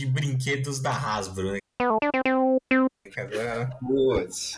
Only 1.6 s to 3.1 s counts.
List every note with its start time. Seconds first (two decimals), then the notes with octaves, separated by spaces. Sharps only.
1.80 B3
1.90 A3
2.02 D4
2.14 C4
2.25 C4
2.71 C4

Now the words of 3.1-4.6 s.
Que agora.